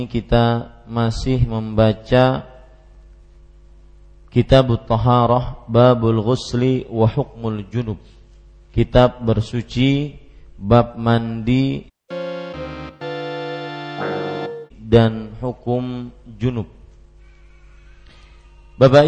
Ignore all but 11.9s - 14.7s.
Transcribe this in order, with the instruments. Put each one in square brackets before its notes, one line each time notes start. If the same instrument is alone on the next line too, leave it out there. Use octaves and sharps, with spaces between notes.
[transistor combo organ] F3 C#4 [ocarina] C5
[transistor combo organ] D2 D#3 C4
[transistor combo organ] D3 F4 A5 [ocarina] B4
[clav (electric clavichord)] G1 G#2 F#3 [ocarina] A#4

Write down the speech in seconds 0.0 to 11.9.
kita masih membaca Kitab Taharah Babul Ghusli wa Hukmul Junub. Kitab bersuci bab mandi